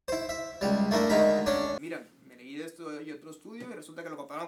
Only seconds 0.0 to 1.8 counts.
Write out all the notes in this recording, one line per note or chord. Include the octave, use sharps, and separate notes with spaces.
E4 C5
E5
C#2 G3
A3 A#3 D4 E4
D2 D#3 G#3 A#5 B5
C#4 D4 C#5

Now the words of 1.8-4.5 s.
mira, me leí de esto y otro estudio y resulta que lo compararon